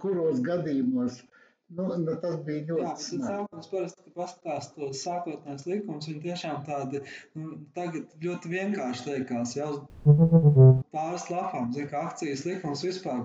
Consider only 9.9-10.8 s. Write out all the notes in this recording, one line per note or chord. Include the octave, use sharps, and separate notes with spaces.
D3
E3
E3
D3
C3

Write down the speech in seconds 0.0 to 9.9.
kuros gadījumos. Nu, nu, tas bija ļoti labi. Sākums parasti, kad paskatās tos sākotnējos likumus, viņi tiešām tādi nu, tagad ļoti vienkārši liekas. Jau uz